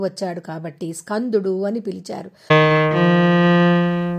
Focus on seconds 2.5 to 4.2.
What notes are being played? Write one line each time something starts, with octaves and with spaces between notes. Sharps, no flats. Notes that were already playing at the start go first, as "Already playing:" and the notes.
Already playing: D#3
F3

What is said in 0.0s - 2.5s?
వచ్చాడు కాబట్టి స్కందుడు అని పిలిచారు.